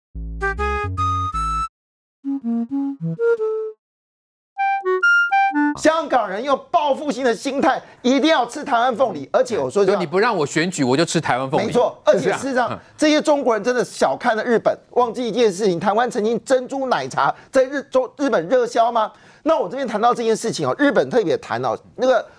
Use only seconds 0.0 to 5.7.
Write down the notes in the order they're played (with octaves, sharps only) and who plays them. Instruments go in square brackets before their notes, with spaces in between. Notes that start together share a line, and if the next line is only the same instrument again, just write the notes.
[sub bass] A1
[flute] G4
[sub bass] C#2 [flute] G#4
[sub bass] F#2
[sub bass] F#2 [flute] D#6
[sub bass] A1 [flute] E6
[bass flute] C#4
A#3
C#4
E3
A#4
A4
[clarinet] G5
F#4
F6
G5
D4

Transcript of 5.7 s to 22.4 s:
香港人用报复性的心态，一定要吃台湾凤梨。而且我说，就你不让我选举，我就吃台湾凤梨。没错，而且事实上，这些中国人真的小看了日本，忘记一件事情：台湾曾经珍珠奶茶在日中日本热销吗？那我这边谈到这件事情哦，日本特别谈到那个。